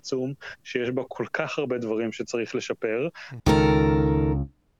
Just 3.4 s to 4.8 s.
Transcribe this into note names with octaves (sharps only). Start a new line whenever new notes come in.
C#2 D#3 A4 A#4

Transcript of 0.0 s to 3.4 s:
עצום, שיש בה כל כך הרבה דברים שצריך לשפר, mm-hmm.